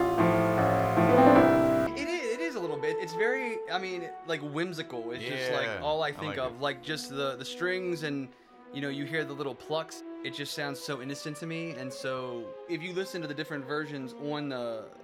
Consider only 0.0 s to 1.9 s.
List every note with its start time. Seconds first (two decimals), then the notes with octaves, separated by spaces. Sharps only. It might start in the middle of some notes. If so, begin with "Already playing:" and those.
Already playing: A1 F4
0.18 A2 F3
0.57 A1
0.97 A2 F3
1.09 B3
1.18 C4
1.26 D4
1.35 C2 E4